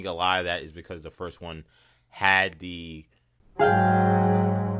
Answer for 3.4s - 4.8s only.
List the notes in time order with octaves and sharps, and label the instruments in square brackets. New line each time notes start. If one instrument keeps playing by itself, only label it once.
[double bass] G#2 F#3 [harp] G#4 F5 G5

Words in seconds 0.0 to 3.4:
a lot of that is because the first one had the